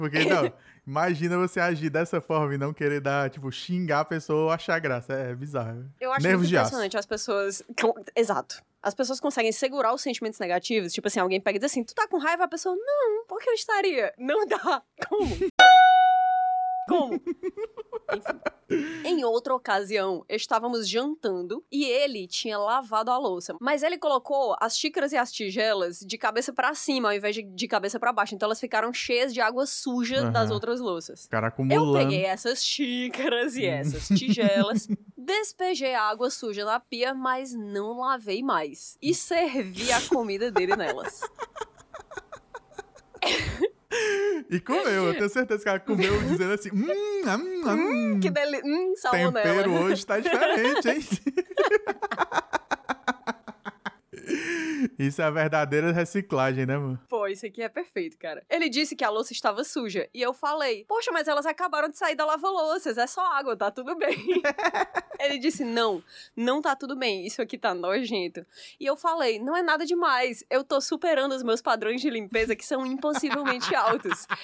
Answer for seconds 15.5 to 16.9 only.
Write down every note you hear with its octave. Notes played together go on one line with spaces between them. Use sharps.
F#5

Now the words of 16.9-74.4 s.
Como? Enfim. Em outra ocasião, estávamos jantando e ele tinha lavado a louça. Mas ele colocou as xícaras e as tigelas de cabeça para cima, ao invés de, de cabeça para baixo. Então elas ficaram cheias de água suja uhum. das outras louças. Cara acumulando. Eu peguei essas xícaras e essas tigelas, despejei a água suja na pia, mas não lavei mais. E servi a comida dele nelas. E comeu, eu tenho certeza que ela comeu dizendo assim: hum, hum, hum, hum que delícia, hum, Tempero hoje tá diferente, hein? Isso é a verdadeira reciclagem, né, mano? Pô, isso aqui é perfeito, cara. Ele disse que a louça estava suja. E eu falei, poxa, mas elas acabaram de sair da lava-louças. É só água, tá tudo bem. Ele disse, não, não tá tudo bem. Isso aqui tá nojento. E eu falei, não é nada demais. Eu tô superando os meus padrões de limpeza que são impossivelmente altos.